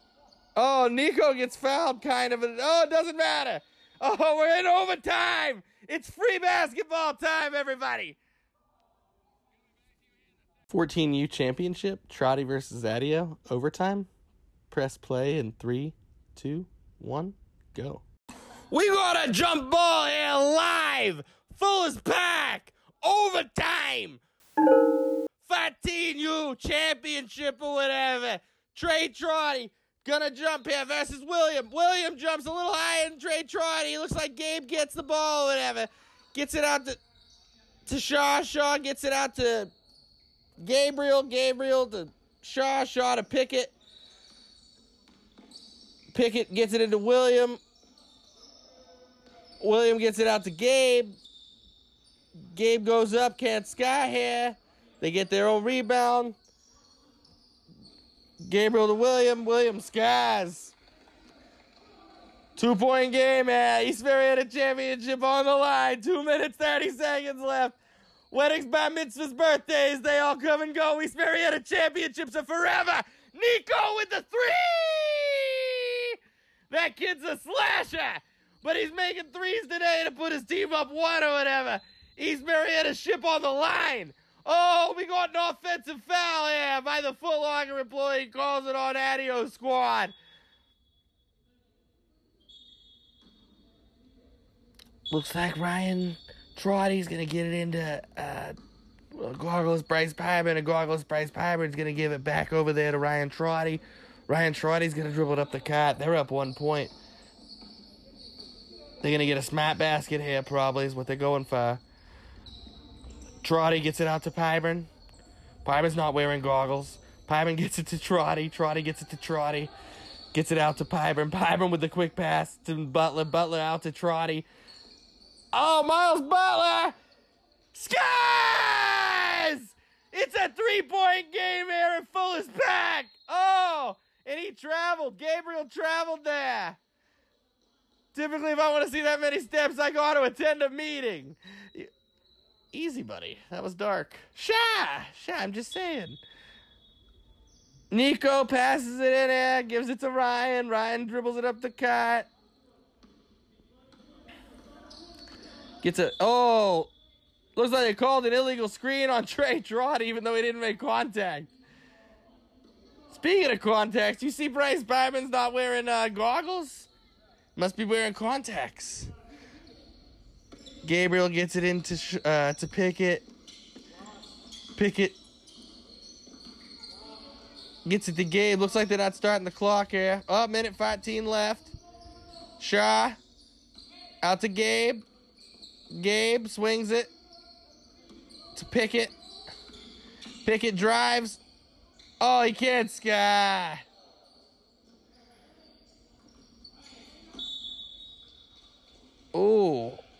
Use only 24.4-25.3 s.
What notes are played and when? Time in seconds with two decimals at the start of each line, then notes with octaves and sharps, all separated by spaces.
24.57 D#4
24.62 D4
24.67 C5
24.71 A#4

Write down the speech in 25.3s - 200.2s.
14U championship or whatever. Trey Trotty gonna jump here versus William. William jumps a little higher than Trey Trotty. He looks like Gabe gets the ball whatever. Gets it out to, to Shaw. Shaw gets it out to Gabriel. Gabriel to Shaw. Shaw to Pickett. Pickett gets it into William. William gets it out to Gabe. Gabe goes up, can't sky here. They get their own rebound. Gabriel to William. William skies. Two point game at East Marietta Championship on the line. Two minutes, 30 seconds left. Weddings, by mitzvahs, birthdays, they all come and go. East Marietta Championships are forever. Nico with the three! That kid's a slasher, but he's making threes today to put his team up one or whatever. East Marietta ship on the line. Oh, we got an offensive foul here by the Foot Locker employee. Calls it on Adio squad. Looks like Ryan Trotty's gonna get it into uh, Goggles Bryce Pyburn, and Goggles Bryce Pyburn's gonna give it back over there to Ryan Trotty. Ryan Trotty's gonna dribble it up the cut. They're up one point. They're gonna get a smart basket here, probably is what they're going for. Trotty gets it out to Pyburn. Pyburn's not wearing goggles. Pyburn gets it to Trotty. Trotty gets it to Trotty. Gets it out to Pyburn. Pyburn with the quick pass to Butler. Butler out to Trotty. Oh, Miles Butler! Skies! It's a three-point game Aaron at Fuller's back. Oh, and he traveled. Gabriel traveled there. Typically, if I want to see that many steps, I got to attend a meeting. Easy, buddy. That was dark. Sha! Sha, I'm just saying. Nico passes it in there, gives it to Ryan. Ryan dribbles it up the cut. Gets it. Oh! Looks like they called an illegal screen on Trey Trot, even though he didn't make contact. Speaking of contacts, you see Bryce Pyburn's not wearing uh, goggles? Must be wearing contacts. Gabriel gets it into uh, to Pickett. Pickett gets it to Gabe. Looks like they're not starting the clock here. Oh, minute 15 left. Shaw out to Gabe. Gabe swings it to Pickett. Pickett drives. Oh, he can't sky. Oh.